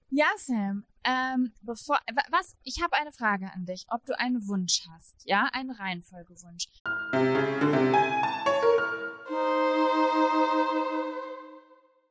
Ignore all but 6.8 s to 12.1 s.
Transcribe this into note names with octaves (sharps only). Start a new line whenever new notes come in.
F6
C3
C#3
D3
C3
G#5
A5
C#5
A#4
F6
D#4 C5